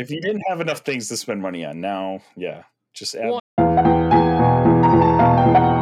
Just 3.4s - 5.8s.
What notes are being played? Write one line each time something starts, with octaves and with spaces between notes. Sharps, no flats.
E2 F5
F#5
E2 G5
E2 G#5
B2
E2
A#5
E2
A5
B2 F5
G5
E2
F#5